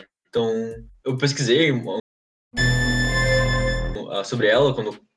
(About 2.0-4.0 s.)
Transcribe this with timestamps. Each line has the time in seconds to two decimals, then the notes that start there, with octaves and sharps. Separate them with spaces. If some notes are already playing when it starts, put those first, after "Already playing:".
2.57 E1 B2 A6
3.04 G2 B2 C5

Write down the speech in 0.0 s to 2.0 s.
então eu pesquisei